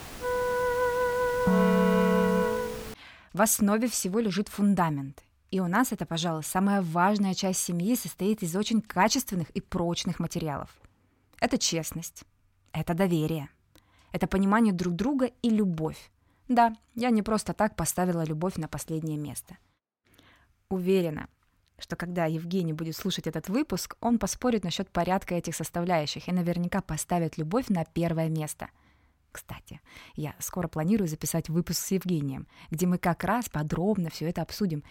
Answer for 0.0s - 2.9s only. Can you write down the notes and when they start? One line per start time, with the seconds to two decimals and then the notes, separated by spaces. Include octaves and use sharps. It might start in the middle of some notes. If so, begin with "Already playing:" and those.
0.21 B4
1.47 F#3 A3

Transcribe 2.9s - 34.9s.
В основе всего лежит фундамент. И у нас это, пожалуй, самая важная часть семьи состоит из очень качественных и прочных материалов. Это честность, это доверие, это понимание друг друга и любовь. Да, я не просто так поставила любовь на последнее место. Уверена, что когда Евгений будет слушать этот выпуск, он поспорит насчет порядка этих составляющих и наверняка поставит любовь на первое место. Кстати, я скоро планирую записать выпуск с Евгением, где мы как раз подробно все это обсудим,